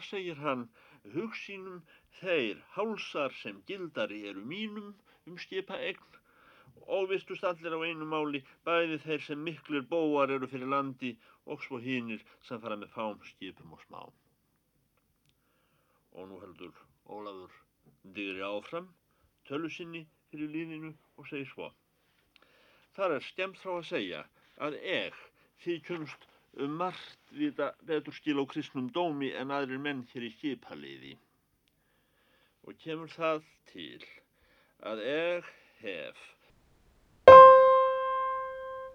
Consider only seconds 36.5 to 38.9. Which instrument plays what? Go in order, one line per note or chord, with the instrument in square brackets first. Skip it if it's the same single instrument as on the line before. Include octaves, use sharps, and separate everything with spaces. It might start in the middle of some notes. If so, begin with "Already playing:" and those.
[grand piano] C5 C6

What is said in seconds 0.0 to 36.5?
segir hann, hugsínum þeir hálsar sem gildari eru mínum um skipa egn og vistust allir á einu máli, bæði þeir sem miklir bóar eru fyrir landi og svo hinnir sem fara með fám skipum og smá. Og nú heldur Ólafur digri áfram, tölu sinni fyrir lífinu og segir svo. Þar er stemt frá að segja að eg því kunst um margt vita betur skil á kristnum dómi en aðrir menn hér í skipaliði. Og kemur það til að ég hef